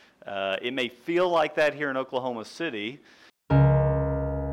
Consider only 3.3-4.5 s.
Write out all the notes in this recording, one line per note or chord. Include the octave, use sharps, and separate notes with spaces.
C#2 A#4